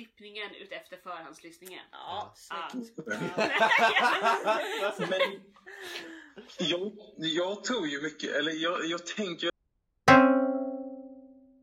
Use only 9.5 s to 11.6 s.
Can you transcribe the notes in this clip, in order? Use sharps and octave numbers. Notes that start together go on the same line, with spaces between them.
C4 C#4 E5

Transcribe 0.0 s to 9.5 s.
tippningen ut efter förhandslyssningen. Ja, Ja. Men jag, jag tror ju mycket, eller jag, jag tänker